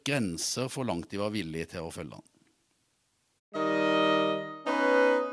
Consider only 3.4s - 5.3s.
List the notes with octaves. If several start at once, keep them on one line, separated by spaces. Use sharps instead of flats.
D#3 G3 D#5
B3 C#4 D#4 B4